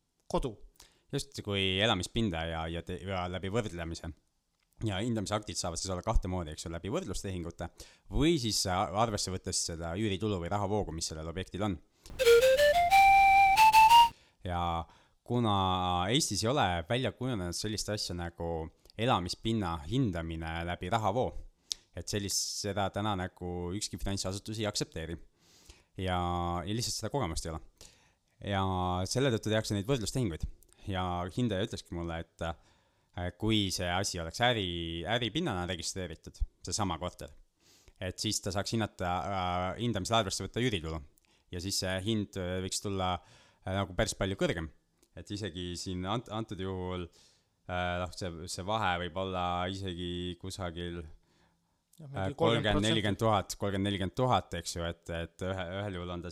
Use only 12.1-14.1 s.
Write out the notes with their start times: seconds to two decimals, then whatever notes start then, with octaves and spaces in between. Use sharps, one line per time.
12.20 C5
12.24 A#4
12.41 C5
12.57 D5
12.74 F5
12.90 G5
13.57 A5
13.73 A5
13.89 A#5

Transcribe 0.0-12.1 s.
kodu. just, kui elamispinda ja, ja, ja läbi võrdlemise ja hindamisaktid saavad siis olla kahte moodi, eks ju, läbi võrdlustehingute või siis arvesse võttes seda üüritulu või rahavoogu, mis sellel objektil on.